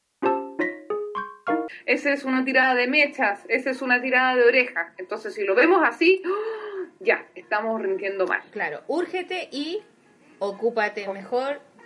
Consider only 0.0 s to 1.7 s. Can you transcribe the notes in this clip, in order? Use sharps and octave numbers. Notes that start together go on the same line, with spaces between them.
C#4 F4 G4 C5 A5 E6
D#4 F4 C#5 A#6 B6
G#4
C6 C#6 G6
D#4 E4 A#4 F5 C#6 F6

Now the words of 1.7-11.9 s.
Esa es una tirada de mechas, esa es una tirada de orejas. Entonces, si lo vemos así, ¡oh! ya, estamos rindiendo mal. Claro, úrgete y ocúpate mejor